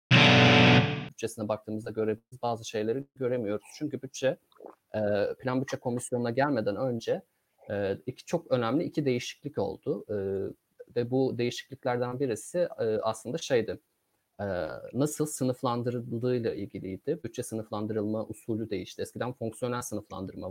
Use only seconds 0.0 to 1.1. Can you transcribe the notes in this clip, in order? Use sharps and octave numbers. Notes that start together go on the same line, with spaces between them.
B1 D3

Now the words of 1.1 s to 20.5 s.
bütçesine baktığımızda görebiliriz bazı şeyleri göremiyoruz. Çünkü bütçe e, plan bütçe komisyonuna gelmeden önce e, iki çok önemli iki değişiklik oldu. E, ve bu değişikliklerden birisi e, aslında şeydi nasıl sınıflandırıldığıyla ilgiliydi. Bütçe sınıflandırılma usulü değişti. Eskiden fonksiyonel sınıflandırma